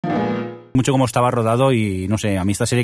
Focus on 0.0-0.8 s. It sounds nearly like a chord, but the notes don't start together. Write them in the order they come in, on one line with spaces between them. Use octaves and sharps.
F3 D#3 A#2 B3 G#3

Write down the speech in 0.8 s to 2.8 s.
mucho cómo estaba rodado y no sé, a mí esta serie